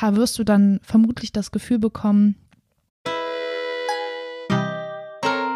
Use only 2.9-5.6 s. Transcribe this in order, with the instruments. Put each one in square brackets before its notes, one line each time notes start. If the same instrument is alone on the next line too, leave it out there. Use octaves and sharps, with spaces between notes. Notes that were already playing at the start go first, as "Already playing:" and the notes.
[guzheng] E4 [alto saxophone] B4
[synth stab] G#5
[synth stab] C3 E3 G3 [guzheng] G4 D#5
[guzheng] C4 A#4 [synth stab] A4 A#5 [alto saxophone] C#5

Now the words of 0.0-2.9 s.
wirst du dann vermutlich das Gefühl bekommen,